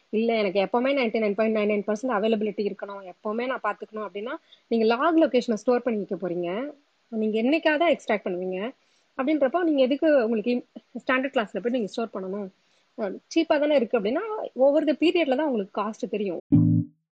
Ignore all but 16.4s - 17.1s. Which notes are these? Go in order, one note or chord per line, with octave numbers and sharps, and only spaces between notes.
A2 E3 B3 D4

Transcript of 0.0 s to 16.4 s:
இல்லை எனக்கு எப்போவுமே ninety nine point nine nine percent availability இருக்கணும். எப்போவுமே நான் பார்த்துக்கணும் அப்படின்னா நீங்கள் லாக் லொக்கேஷனை ஸ்டோர் பண்ணி வைக்க போகிறீங்க நீங்கள் என்னைக்காக தான் எக்ஸ்ட்ராக்ட் பண்ணுவீங்க. அப்படின்றப்போ நீங்கள் எதுக்கு உங்களுக்கு ஸ்டாண்டர்ட் கிளாஸில் போய் நீங்கள் ஸ்டோர் பண்ணணும்? சீப்பாக தானே இருக்குது அப்படின்னா ஒவ்வொரு பீரியட்ல தான் உங்களுக்கு காஸ்ட் தெரியும்.